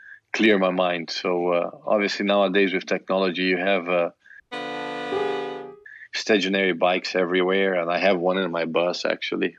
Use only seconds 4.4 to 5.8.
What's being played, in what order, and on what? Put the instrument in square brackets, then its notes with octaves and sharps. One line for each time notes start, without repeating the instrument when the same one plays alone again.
[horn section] D3 F3 B3
[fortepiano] G4 G#4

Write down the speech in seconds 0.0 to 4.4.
clear my mind. So, uh, obviously, nowadays with technology, you have uh,